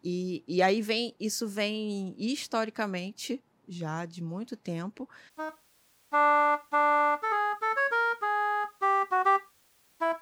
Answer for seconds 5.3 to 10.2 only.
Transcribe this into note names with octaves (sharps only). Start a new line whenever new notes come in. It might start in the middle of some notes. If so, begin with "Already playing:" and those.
D#4
D4
D4
A4
G#4
A4
C#5
A#4
G#4
G4
F#4
G4
E4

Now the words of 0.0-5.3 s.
E, e aí vem, isso vem historicamente, já de muito tempo,